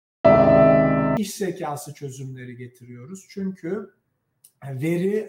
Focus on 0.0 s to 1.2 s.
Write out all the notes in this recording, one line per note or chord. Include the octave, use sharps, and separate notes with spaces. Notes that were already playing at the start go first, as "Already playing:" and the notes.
C#2 C3 D#3 G#3 D5 E5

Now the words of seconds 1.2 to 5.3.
iş zekası çözümleri getiriyoruz. Çünkü veri